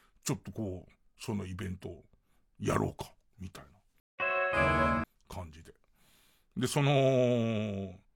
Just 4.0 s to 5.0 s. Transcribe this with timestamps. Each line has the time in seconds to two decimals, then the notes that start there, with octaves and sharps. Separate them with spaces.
4.20 F#4 C5 C#5 E5
4.53 F#1 D#2 G#3 A#3 B3 E4 D5 D#5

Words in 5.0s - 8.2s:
感じで。で、その、